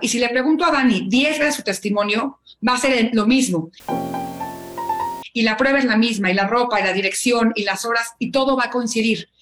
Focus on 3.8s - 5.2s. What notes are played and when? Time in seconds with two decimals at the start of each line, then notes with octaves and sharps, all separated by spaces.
3.88 F2 C3 F3 A#3 C#4 G5
4.14 G5
4.40 A5
4.78 A#5
4.89 A5
5.00 A#5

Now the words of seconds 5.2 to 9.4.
Y la prueba es la misma, y la ropa, y la dirección, y las horas, y todo va a coincidir.